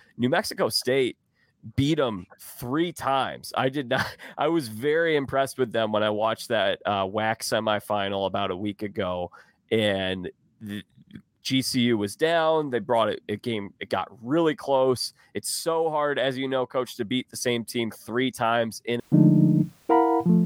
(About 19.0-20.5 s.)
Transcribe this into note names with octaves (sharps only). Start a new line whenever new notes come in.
D3 F3 G#3 A3 D4 D#4
E4 A#4 F5 F#5 A#5 B5
F3 A3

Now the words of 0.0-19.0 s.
New Mexico State beat them three times. I did not, I was very impressed with them when I watched that uh, WAC semifinal about a week ago. And GCU was down. They brought it. It game. It got really close. It's so hard, as you know, coach, to beat the same team three times in